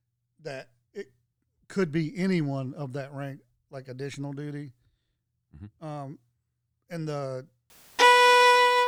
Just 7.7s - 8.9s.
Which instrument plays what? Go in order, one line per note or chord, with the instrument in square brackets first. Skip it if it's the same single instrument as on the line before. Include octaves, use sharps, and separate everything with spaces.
[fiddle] B4